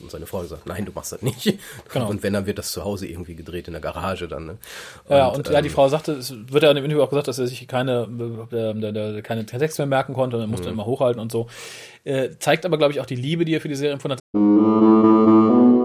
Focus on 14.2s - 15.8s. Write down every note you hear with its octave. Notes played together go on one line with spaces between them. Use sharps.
G#2
A2
A2
A2
A2
B2